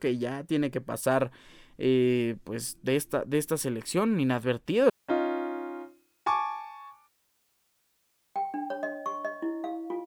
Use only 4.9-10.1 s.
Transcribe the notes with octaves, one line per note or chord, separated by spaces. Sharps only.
C#4 D#4 F4
G#5 A5 C#6 D6
G5
D4
C#5
D#5
C#6
D#5
E4
F5
F4